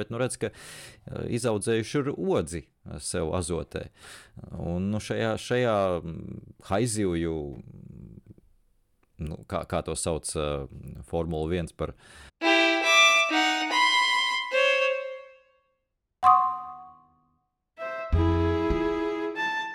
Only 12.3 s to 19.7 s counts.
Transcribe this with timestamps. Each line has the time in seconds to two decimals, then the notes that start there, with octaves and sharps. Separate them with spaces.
12.42 E4 G4
12.83 E5 D6
13.29 D#4 F#5
13.72 B5 C6
14.52 C5 C#5
16.23 F#5 C6 C#6 D#6
17.78 C5 E5
18.13 F2 E4 G#4
18.70 F4
19.36 A5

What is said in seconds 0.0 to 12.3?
Bet, nu, redz, ka eh, izaudzējuši ir odzi eh, sev azotē. Un nu, šajā, šajā mm, haizivju, nu, kā, kā to sauc, Formula 1 par.